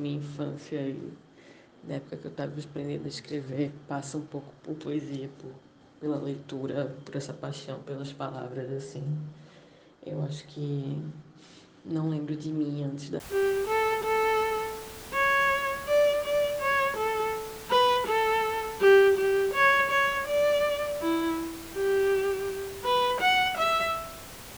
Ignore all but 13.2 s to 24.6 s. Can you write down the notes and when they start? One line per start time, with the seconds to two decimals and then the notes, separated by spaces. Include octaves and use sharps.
13.31 G4
13.67 A4
14.04 A4
15.14 C#5
15.87 D5
16.24 D5
16.60 C#5
16.97 A4
17.70 B4
18.08 A4
18.81 G4
19.17 G4
19.54 C#5
19.91 C#5
20.27 D5
21.01 E4
21.74 G4
22.84 B4
23.21 F#5
23.58 E5